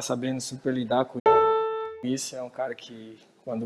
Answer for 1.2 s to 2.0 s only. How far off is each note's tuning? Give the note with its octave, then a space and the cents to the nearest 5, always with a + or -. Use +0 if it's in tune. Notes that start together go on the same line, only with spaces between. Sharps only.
A4 +10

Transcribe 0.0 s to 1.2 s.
sabendo super lidar com